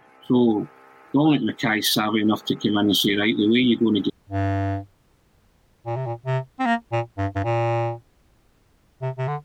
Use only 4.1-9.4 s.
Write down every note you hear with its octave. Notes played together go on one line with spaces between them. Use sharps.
G2
A#2
C3
A#2
C3
C4
A#3
A#2
G2
G2
A#2
C3
C3
D3